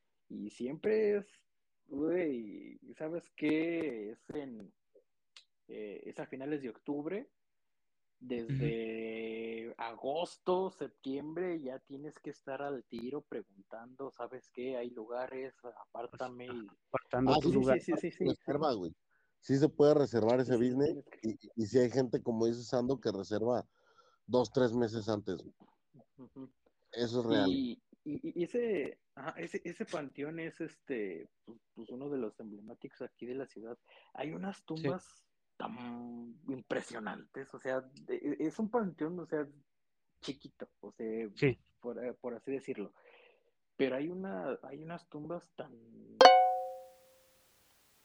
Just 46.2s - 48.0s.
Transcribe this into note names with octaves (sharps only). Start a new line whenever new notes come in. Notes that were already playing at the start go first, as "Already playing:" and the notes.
C5 F#5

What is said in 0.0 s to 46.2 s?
Y siempre es, güey, ¿sabes qué? Es en, eh, es a finales de octubre. Desde agosto, septiembre, ya tienes que estar al tiro preguntando, ¿sabes qué? Hay lugares, apártame. y- Apartando Ah, tu sí, lugar. sí, sí, sí. Reserva, güey. Sí se puede reservar ese business y, y si hay gente, como dice Sando, que reserva dos, tres meses antes. Eso es real. Y, y- y ese, ajá, ese, ese panteón es este, pues, pues, uno de los emblemáticos aquí de la ciudad. Hay unas tumbas tan impresionantes, o sea, de- es un panteón, o sea, chiquito, o sea, Sí. por, eh, por así decirlo. Pero hay una, hay unas tumbas tan,